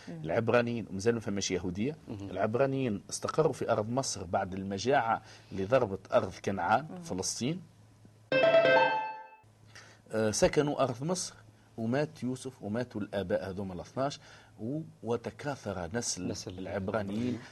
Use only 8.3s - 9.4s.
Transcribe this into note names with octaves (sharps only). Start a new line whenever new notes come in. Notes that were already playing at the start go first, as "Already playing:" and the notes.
C5
E5
E5
C5
A5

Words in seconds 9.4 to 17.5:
آه، سكنوا أرض مصر. ومات يوسف وماتوا الآباء هذوما ال 12 و- وتكاثر نسل, نسل العبرانيين.